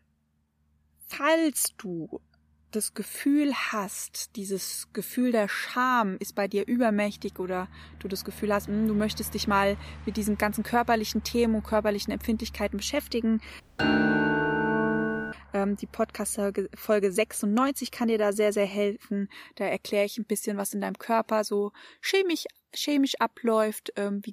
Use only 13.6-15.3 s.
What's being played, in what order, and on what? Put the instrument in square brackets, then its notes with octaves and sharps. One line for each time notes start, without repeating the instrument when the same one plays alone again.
[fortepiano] D2 D3 [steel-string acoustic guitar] D#3 [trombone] A3 [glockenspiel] F#6 G6 F7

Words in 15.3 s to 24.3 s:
ähm, die Podcast-Folge 96 kann dir da sehr, sehr helfen. Da erkläre ich ein bisschen, was in deinem Körper so chemisch chemisch abläuft, ähm, wie